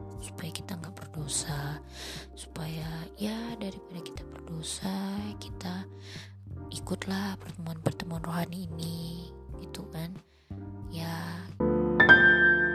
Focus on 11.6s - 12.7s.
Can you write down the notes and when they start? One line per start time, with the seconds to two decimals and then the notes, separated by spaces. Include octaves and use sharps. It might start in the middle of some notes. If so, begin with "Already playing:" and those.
Already playing: D2 D3 F3 B3
12.00 A6
12.09 G6